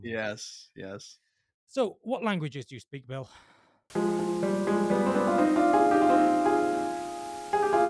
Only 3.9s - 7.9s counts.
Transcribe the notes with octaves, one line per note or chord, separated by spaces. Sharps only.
F3 G#3
F3
G3
F3 G#3
G3 B3
C4
B3 D4
F4
C4 D#4
D4 F4
F4 G#4
D#4 G4
F4
C4 D#4
F4 G#4
G#4
G4
F4 G#4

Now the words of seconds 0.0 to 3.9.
Yes, yes. So, what languages do you speak, Bill?